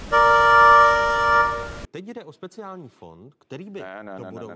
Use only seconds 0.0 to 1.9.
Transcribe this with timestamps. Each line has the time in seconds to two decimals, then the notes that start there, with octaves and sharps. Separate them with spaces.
0.12 A#4 D5